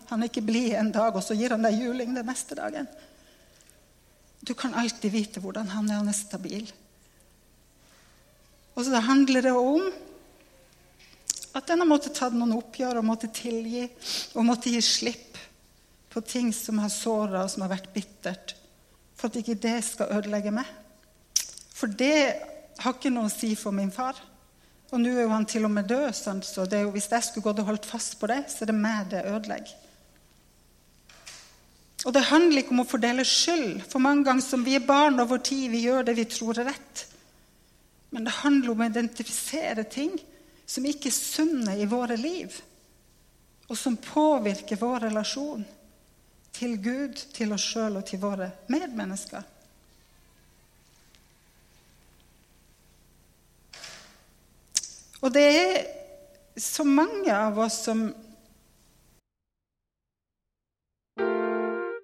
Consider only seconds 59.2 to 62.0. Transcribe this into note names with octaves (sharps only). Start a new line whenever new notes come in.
A3 F4 G4 A#4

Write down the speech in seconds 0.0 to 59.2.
Han er ikke blid en dag, og så gir han deg juling den neste dagen. Du kan alltid vite hvordan han er. Han er stabil. Og så handler det om at en har måttet ta noen oppgjør og måtte tilgi og måtte gi slipp på ting som har såra og som har vært bittert, for at ikke det skal ødelegge meg. For det har ikke noe å si for min far. Og nå er jo han til og med død, så det er jo, hvis jeg skulle gått og holdt fast på det, så er det meg det ødelegger. Og det handler ikke om å fordele skyld, for mange ganger som vi er barn over tid, vi gjør det vi tror er rett. Men det handler om å identifisere ting som ikke er sunne i våre liv, og som påvirker vår relasjon til Gud, til oss sjøl og til våre medmennesker. Og det er så mange av oss som